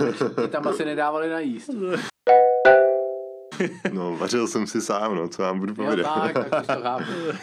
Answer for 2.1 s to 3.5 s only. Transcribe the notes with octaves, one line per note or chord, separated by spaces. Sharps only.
B4 D#5 F#5
G4 C5 E5 G5 F#6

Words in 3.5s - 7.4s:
No, vařil jsem si sám, no, co vám budu povědět. Jo, tak, tak to chápu.